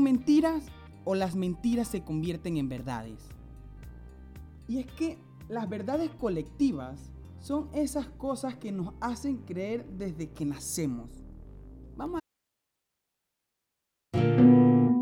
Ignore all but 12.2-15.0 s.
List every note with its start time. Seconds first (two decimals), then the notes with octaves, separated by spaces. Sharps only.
14.13 A#2 D3 A#3
14.38 B3